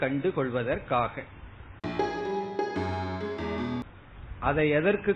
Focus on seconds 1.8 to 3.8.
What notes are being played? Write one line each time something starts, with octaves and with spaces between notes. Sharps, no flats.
A#1
G#4
G3
G#4
F#2
G#3
E2
B2